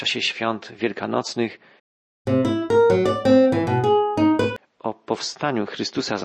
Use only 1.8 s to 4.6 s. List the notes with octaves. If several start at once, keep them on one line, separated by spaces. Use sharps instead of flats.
C3
E4
A#4
F#3
D5
C4
E3
B2
G#4
D#4
B4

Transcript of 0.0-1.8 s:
czasie świąt wielkanocnych